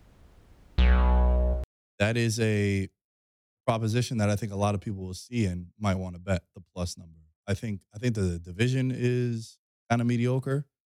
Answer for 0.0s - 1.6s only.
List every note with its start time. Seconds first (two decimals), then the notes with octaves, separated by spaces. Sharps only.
0.78 B1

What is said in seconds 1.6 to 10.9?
that is a proposition that I think a lot of people will see and might want to bet the plus number. I think I think the division is kind of mediocre.